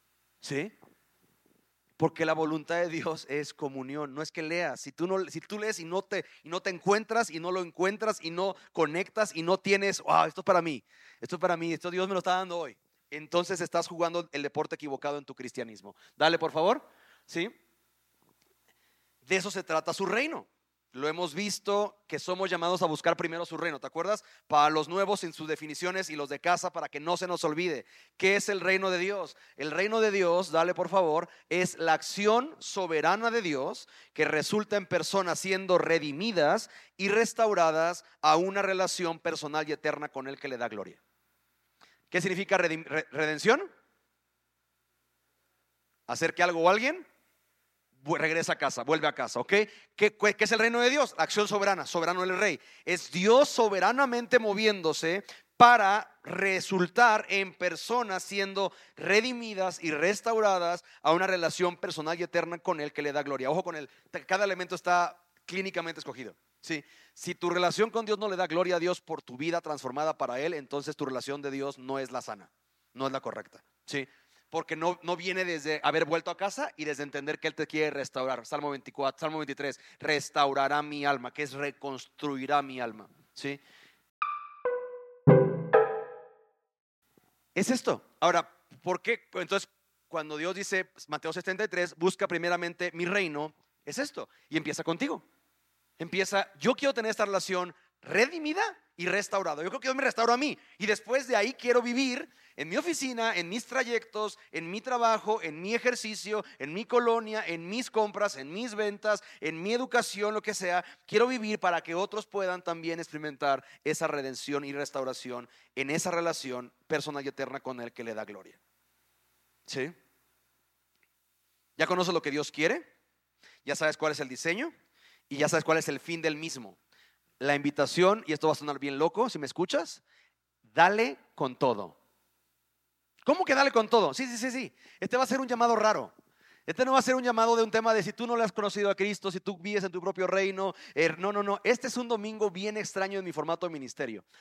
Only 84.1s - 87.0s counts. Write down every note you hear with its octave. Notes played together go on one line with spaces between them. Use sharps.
D6
B4
C#3 E3 A3 G4 B4 C5
A4 B4 D#5 G5 G#5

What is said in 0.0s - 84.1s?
¿Sí? Porque la voluntad de Dios es comunión, no es que leas. Si tú, no, si tú lees y no, te, y no te encuentras y no lo encuentras y no conectas y no tienes, wow, esto es para mí, esto es para mí, esto Dios me lo está dando hoy. Entonces estás jugando el deporte equivocado en tu cristianismo. Dale, por favor. ¿Sí? De eso se trata su reino. Lo hemos visto que somos llamados a buscar primero su reino, ¿te acuerdas? Para los nuevos en sus definiciones y los de casa para que no se nos olvide. ¿Qué es el reino de Dios? El reino de Dios, dale por favor, es la acción soberana de Dios que resulta en personas siendo redimidas y restauradas a una relación personal y eterna con Él que le da gloria. ¿Qué significa redención? Hacer que algo o alguien regresa a casa, vuelve a casa, ¿ok? ¿Qué, es el reino de Dios? acción soberana, soberano el rey. Es Dios soberanamente moviéndose para resultar en personas siendo redimidas y restauradas a una relación personal y eterna con Él que le da gloria. Ojo con él, cada elemento está clínicamente escogido. Sí. Si tu relación con Dios no le da gloria a Dios por tu vida transformada para Él, entonces tu relación de Dios no es la sana, no es la correcta. Sí porque no, no viene desde haber vuelto a casa y desde entender que Él te quiere restaurar. Salmo 24, Salmo 23, restaurará mi alma, que es reconstruirá mi alma. ¿Sí?